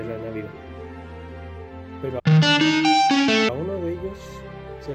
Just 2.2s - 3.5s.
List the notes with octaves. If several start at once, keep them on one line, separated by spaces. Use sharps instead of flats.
D#3
D4
D#4
G5
C#4
A3